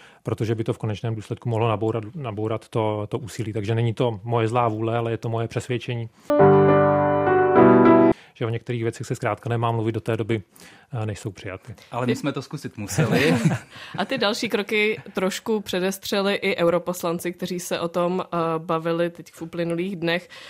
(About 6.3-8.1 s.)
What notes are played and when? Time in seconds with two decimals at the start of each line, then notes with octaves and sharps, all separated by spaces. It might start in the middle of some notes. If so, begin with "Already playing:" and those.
Already playing: D4
6.39 G2 D3 G3
6.68 D4
7.26 F#4
7.55 B2 G3 B3 E4
7.85 E4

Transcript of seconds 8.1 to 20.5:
že o některých věcech se zkrátka nemám mluvit do té doby, než jsou přijaty. Ale my jsme to zkusit museli. A ty další kroky trošku předestřeli i europoslanci, kteří se o tom bavili teď v uplynulých dnech,